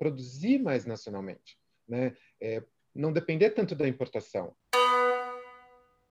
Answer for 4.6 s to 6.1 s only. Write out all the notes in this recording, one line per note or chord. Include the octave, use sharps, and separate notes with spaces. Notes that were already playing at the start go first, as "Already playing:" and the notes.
B3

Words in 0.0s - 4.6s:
produzir mais nacionalmente, né? É, não depender tanto da importação.